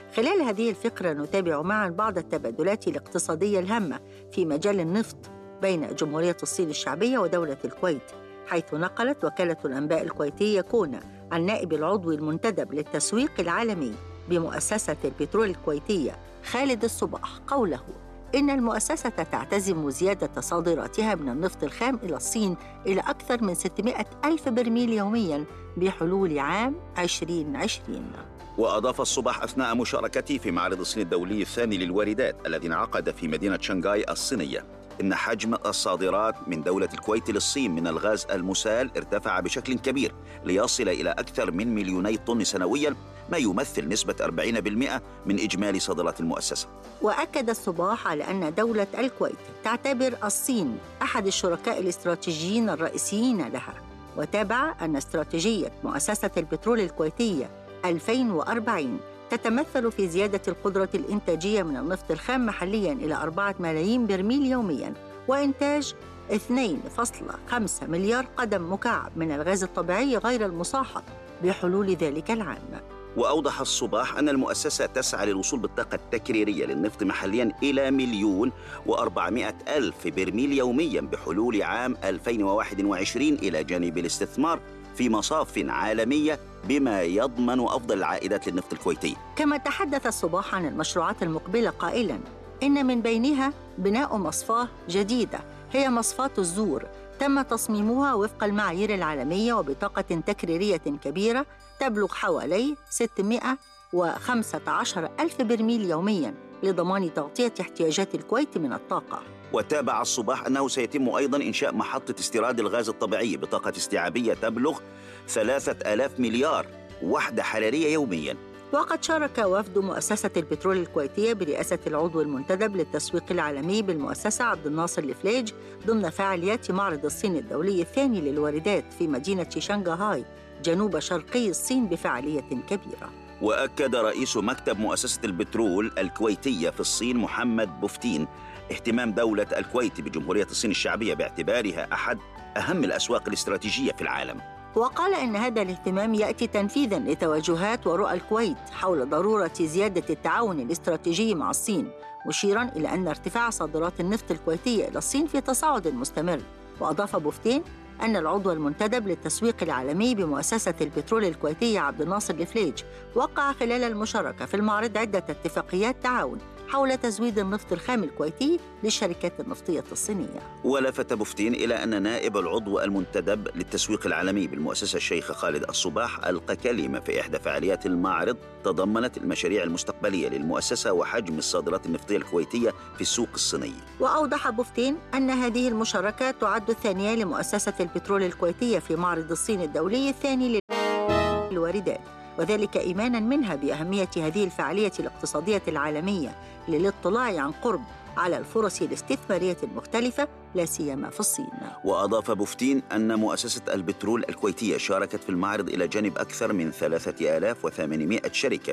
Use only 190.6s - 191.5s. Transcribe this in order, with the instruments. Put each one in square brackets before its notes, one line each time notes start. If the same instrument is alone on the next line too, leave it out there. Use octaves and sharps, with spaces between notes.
[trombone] G#3 [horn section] A#3 D#4
[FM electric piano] E2 A#2 A5 [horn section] D#5 E5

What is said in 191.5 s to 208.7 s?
للواردات وذلك إيمانا منها بأهمية هذه الفعالية الاقتصادية العالمية للاطلاع عن قرب على الفرص الاستثماريه المختلفه لا سيما في الصين. وأضاف بوفتين أن مؤسسة البترول الكويتية شاركت في المعرض إلى جانب أكثر من 3800 شركة